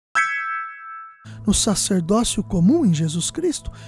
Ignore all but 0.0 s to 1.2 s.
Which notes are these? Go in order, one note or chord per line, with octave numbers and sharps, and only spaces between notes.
E6 G6 G#6 B6 C#7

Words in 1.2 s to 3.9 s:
no sacerdócio comum em Jesus Cristo,